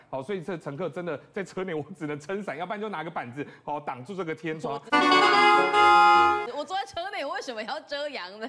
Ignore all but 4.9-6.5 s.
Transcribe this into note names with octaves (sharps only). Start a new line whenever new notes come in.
F2 B3 D4
D4 F#4
D3 F#3 D4 F#4
F4 G#4
F2 F4 G#4
D3 F#3
F#2 F4 G#4
F3
F#2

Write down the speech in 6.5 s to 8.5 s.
我坐在车内，我为什么要遮阳呢？